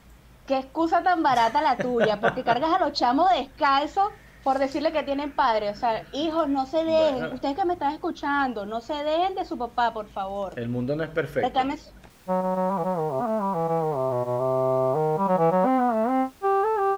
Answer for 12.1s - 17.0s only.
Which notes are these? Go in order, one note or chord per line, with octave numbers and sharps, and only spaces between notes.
F#3
F#3
F#3
G3
E3
F#3
D#3
C3
B3
A3
G3
E3
E3
D#3
C3
B2
B2
C3
D#3
G3
F#3
E3
F#3
C4
B3
A3
C4
G4
A4
G4